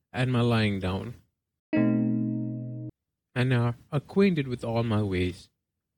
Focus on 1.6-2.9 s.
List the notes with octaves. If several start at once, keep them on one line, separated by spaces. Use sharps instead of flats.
B2 A3 C4 D#4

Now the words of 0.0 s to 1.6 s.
and my lying down